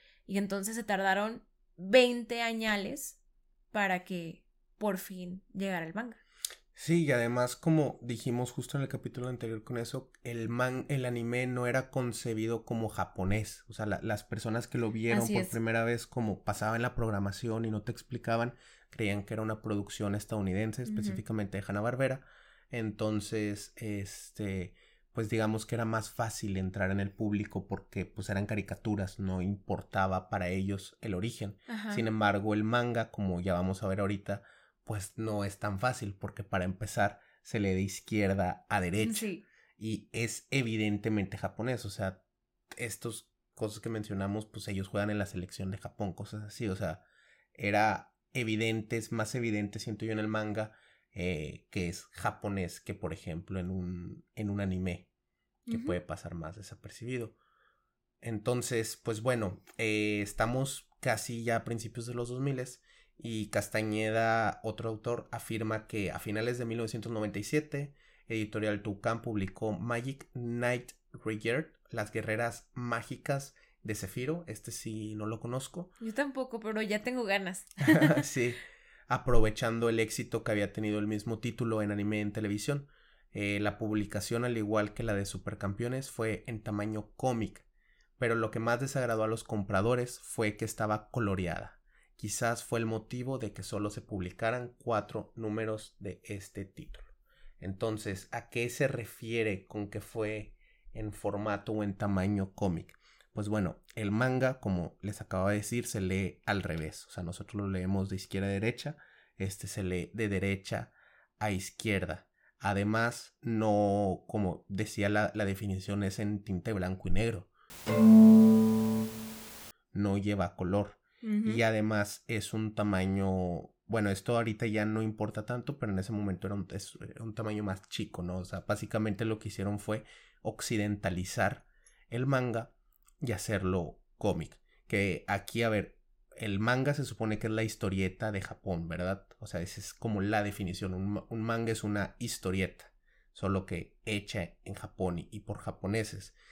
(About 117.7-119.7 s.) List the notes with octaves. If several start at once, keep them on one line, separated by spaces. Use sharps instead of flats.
D2 A2 C5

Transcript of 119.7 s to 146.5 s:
No lleva color. Y además es un tamaño. Bueno, esto ahorita ya no importa tanto, pero en ese momento era era un tamaño más chico, ¿no? O sea, básicamente lo que hicieron fue occidentalizar el manga y hacerlo cómic. Que aquí, a ver, el manga se supone que es la historieta de Japón, ¿verdad? O sea, esa es como la definición. Un manga es una historieta, solo que hecha en Japón y, y por japoneses.